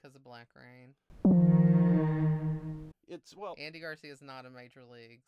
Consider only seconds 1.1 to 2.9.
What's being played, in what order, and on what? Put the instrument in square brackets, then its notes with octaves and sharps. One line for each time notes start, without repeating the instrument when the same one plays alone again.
[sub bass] F#3
[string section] D#3 [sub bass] F3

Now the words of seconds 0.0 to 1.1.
because of Black Rain.